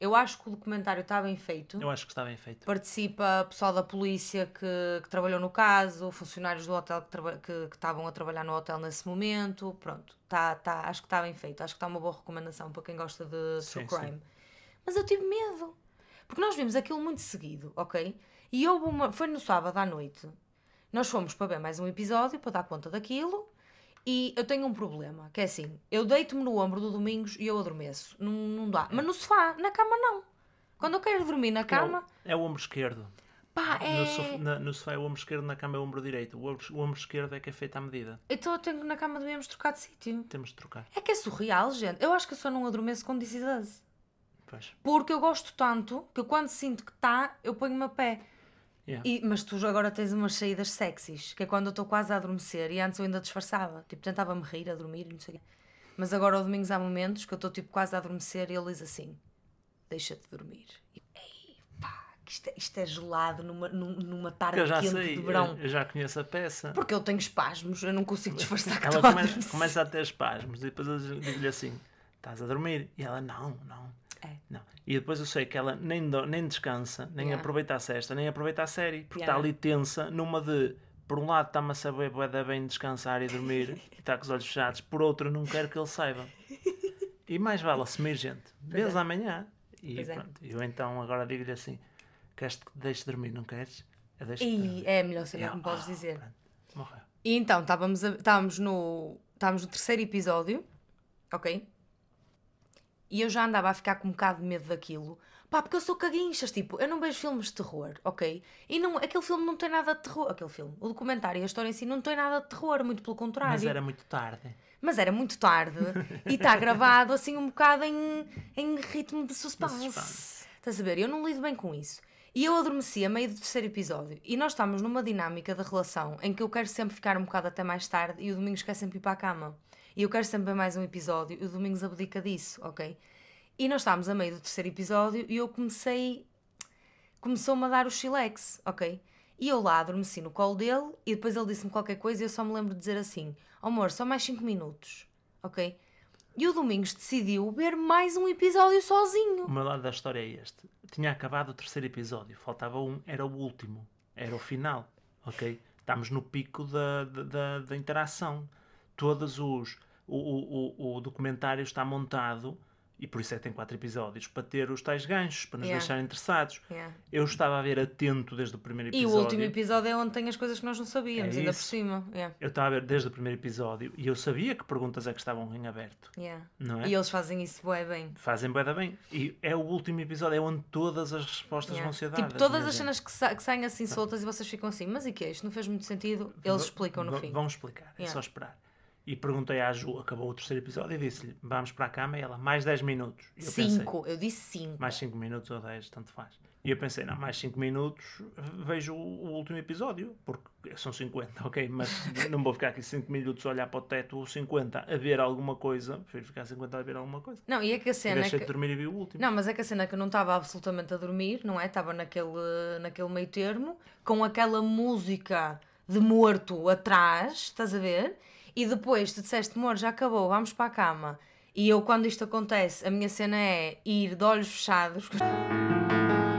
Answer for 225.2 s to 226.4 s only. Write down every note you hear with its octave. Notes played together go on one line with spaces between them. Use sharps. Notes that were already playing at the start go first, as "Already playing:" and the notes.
Already playing: A2 F#4
G#3
A2
F3
A2
G#3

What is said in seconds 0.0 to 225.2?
Eu acho que o documentário está bem feito Eu acho que está bem feito. participa pessoal da polícia que, que trabalhou no caso, funcionários do hotel que, traba- que, que estavam a trabalhar no hotel nesse momento. Pronto, tá, tá, acho que está bem feito. Acho que está uma boa recomendação para quem gosta de Sim, true crime. Mas eu tive medo. Porque nós vimos aquilo muito seguido, ok? E houve uma. Foi no sábado à noite. Nós fomos para ver mais um episódio para dar conta daquilo. E eu tenho um problema, que é assim, eu deito-me no ombro do Domingos e eu adormeço. Não, não dá. Mas no sofá, na cama não. Quando eu quero dormir na cama, É o, é o ombro esquerdo. pá, é... No, sofá, na- no sofá é o ombro esquerdo, na cama é o ombro direito. O ombro, o ombro esquerdo é que é feito à medida. Então eu tenho na cama devíamos trocar de sítio. Temos de trocar. É que é surreal, gente. Eu acho que eu só não adormeço com Is Us. Pois. Porque eu gosto tanto que quando sinto que está, eu ponho-me a pé. Yeah. E, mas tu agora tens umas saídas sexys, que é quando eu estou quase a adormecer e antes eu ainda disfarçava. Tipo, tentava-me rir, a dormir não sei o quê. Mas agora, ao domingos, há momentos que eu estou tipo quase a adormecer e ele diz assim: Deixa-te dormir. E, ei, pá, isto é, isto é gelado numa, num- numa tarde Eu já quente sei, de verão. eu, eu já conheço a peça. Porque eu tenho espasmos, eu não consigo disfarçar que Ela a começa, adormecer. começa a ter espasmos e depois eu digo-lhe assim: estás a dormir? E ela: não, não. É. Não. E depois eu sei que ela nem, do- nem descansa, nem Yeah. aproveita a sexta, nem aproveita a série, porque Yeah. está ali tensa, numa de, por um lado está-me a saber bué bem descansar e dormir, e está com os olhos fechados, por outro não quero que ele saiba. E mais vale assumir, gente. Vês é. amanhã. E Pois é. pronto, eu então agora digo-lhe assim: queres que te deixe dormir, não queres? Eu deixo E é a melhor cena que me podes "Ah, dizer. pronto, morreu. E então, estávamos, a- estávamos, no, estávamos no terceiro episódio, ok? E eu já andava a ficar com um bocado de medo daquilo. Pá, porque eu sou caguinchas, tipo, eu não vejo filmes de terror, ok? E não, aquele filme não tem nada de terror. Aquele filme, o documentário e a história em si não tem nada de terror, muito pelo contrário. Mas era muito tarde. Mas era muito tarde e está gravado assim um bocado em, em ritmo de suspense. De suspense. Estás a ver? Eu não lido bem com isso. E eu adormeci a meio do terceiro episódio. E nós estamos numa dinâmica da relação em que eu quero sempre ficar um bocado até mais tarde e o Domingos quer sempre ir para a cama. E eu quero sempre ver mais um episódio e o Domingos abdica disso, ok? E nós estávamos a meio do terceiro episódio e eu comecei. Começou-me a dar o chilex, ok? E eu lá adormeci no colo dele e depois ele disse-me qualquer coisa e eu só me lembro de dizer assim: "Oh, amor, só mais 5 minutos, ok? E o Domingos decidiu ver mais um episódio sozinho. O meu lado da história é este. Tinha acabado o terceiro episódio, faltava um, era o último, era o final, ok? Estamos no pico da, da, da, interação. Todos os. O, o, o, o documentário está montado, e por isso é que tem quatro episódios, para ter os tais ganchos, para nos Yeah. deixar interessados. Yeah. Eu estava a ver atento desde o primeiro E episódio. o último episódio é onde tem as coisas que nós não sabíamos, É ainda por cima. Yeah. Eu estava a ver desde o primeiro episódio e eu sabia que perguntas é que estavam em aberto. Não é? E eles fazem isso bué bem. Fazem da bem. E é o último episódio, é onde todas as respostas vão ser dadas. Tipo, todas as cenas que, sa- que saem assim soltas e vocês ficam assim, mas e que é? Isto não fez muito sentido. Eles V- explicam no fim. Vão explicar, é só esperar. E perguntei à Ju, acabou o terceiro episódio, e disse-lhe: Vamos para a cama. E ela, mais 10 minutos. Eu pensei, Cinco, eu disse cinco. mais 5 minutos ou 10, tanto faz. E eu pensei, não, mais 5 minutos, vejo o, último episódio, porque são 50, ok? Mas não vou ficar aqui 5 minutos a olhar para o teto ou 50 a ver alguma coisa. Prefiro ficar 50 a ver alguma coisa. Não, e é que a cena é deixei que... de dormir e vi o último. Não, mas é que a cena que eu não estava absolutamente a dormir, não é? Estava naquele, naquele meio termo, com aquela música de morto atrás, estás a ver? E depois tu disseste, amor, já acabou, vamos para a cama. E eu, quando isto acontece, a minha cena é ir de olhos fechados, porque eu